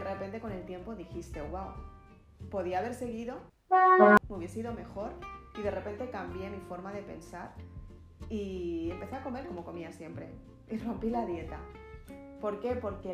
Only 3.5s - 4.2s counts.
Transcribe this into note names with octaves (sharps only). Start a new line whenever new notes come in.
F#4
G#3